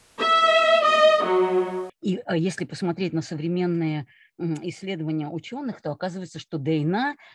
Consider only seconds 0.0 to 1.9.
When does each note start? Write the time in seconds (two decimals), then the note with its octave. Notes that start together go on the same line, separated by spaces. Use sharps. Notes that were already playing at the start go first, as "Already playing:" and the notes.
0.19 E5
0.83 D#5
1.25 F#3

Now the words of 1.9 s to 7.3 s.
И а, если посмотреть на современные исследования ученых, то оказывается, что ДНК